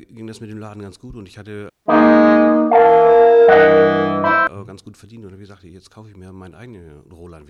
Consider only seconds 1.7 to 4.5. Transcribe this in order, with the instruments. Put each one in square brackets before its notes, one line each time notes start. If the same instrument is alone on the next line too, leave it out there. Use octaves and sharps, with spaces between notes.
[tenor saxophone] G#3 [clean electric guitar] A#3 B3 D#4
[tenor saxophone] E3 [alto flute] A#4 [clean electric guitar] F5 A5
[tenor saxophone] E4
[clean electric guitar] G2 D#5 F#5 [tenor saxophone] E3
[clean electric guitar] E4 [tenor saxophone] C5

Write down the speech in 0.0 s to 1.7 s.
ging das mit dem Laden ganz gut und ich hatte